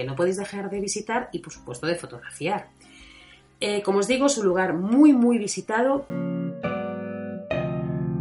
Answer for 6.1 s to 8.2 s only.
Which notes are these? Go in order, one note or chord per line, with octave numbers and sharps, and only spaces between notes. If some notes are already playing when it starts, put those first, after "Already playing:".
Already playing: C#3 F3 A#3 C#4 C#5
G#2 D#3 F#3 B3 D5
D2 C3 F3 D#5